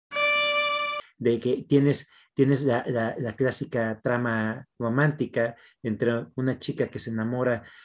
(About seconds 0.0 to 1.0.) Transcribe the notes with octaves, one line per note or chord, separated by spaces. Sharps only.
D5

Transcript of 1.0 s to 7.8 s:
de que tienes, tienes la, clásica trama romántica entre una chica que se enamora